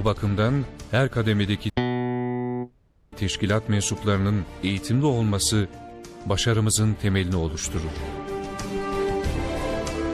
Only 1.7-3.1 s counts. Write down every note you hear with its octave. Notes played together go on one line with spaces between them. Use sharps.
B2